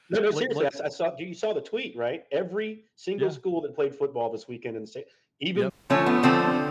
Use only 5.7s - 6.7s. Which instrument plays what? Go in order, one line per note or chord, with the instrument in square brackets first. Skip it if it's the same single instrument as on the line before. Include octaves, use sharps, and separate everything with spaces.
[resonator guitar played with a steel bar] D3 F3 A3 C#4
B3
D3 F3 A3 C4